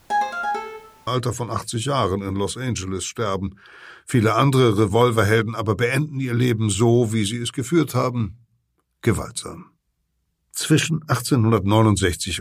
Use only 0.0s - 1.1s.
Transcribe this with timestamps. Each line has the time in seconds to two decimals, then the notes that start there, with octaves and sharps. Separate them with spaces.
0.10 G#5
0.21 C5
0.32 F5
0.43 G#5
0.54 A4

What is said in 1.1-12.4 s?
Alter von 80 Jahren in Los Angeles sterben. Viele andere Revolverhelden aber beenden ihr Leben so, wie sie es geführt haben, gewaltsam. Zwischen 1869